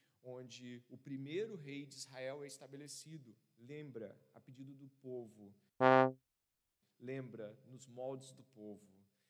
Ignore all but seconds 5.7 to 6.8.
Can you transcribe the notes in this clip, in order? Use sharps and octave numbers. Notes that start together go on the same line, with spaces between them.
C3